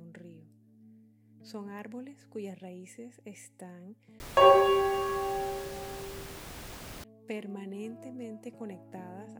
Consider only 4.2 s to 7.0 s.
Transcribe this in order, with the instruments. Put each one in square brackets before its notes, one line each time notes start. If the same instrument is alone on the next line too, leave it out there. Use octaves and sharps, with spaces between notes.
[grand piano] G4 C#5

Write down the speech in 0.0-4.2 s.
un río son árboles cuyas raíces están